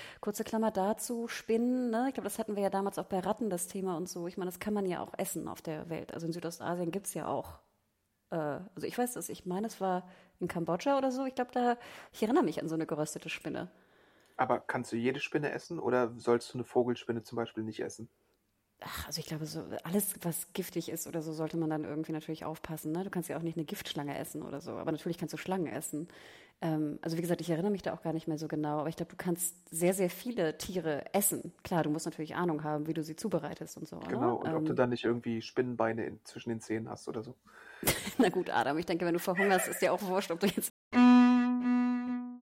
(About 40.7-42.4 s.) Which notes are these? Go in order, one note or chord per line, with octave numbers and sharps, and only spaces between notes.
B3
B3